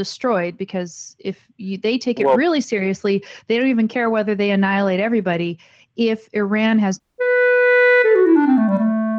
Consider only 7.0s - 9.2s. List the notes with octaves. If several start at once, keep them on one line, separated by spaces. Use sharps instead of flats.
B4
A4
F#4
E4
D4
C4
A3
G3
A3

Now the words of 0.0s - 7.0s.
destroyed? Because if you, they take it Well- really seriously, they don't even care whether they annihilate everybody. If Iran has